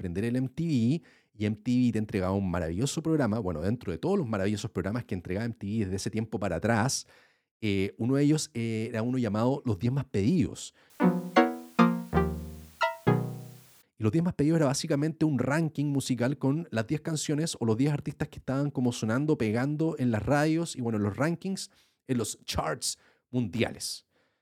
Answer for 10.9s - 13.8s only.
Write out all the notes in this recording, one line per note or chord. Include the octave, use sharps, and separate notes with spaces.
F3 F#3 B3 D4
B3 E4 A#4 C#5 F#5 C7
F3 A#3 F4 D6 D#6 F6
D#2 F3 G4
E5 A#5 B5 E6 F6
B2 D#3 F#3 G#4